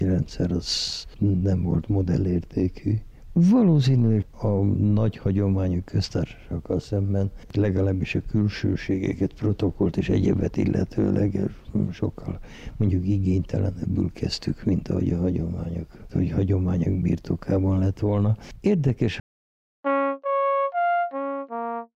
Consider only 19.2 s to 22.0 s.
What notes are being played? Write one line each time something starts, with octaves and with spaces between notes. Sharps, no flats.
C#4
C#5
F5
C#4
A#3